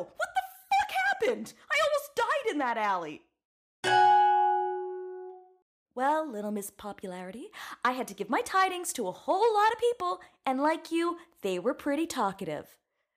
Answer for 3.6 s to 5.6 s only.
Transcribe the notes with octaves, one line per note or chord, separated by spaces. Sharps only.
F#4 F#5 G#5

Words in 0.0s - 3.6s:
What the happened? I almost died in that alley.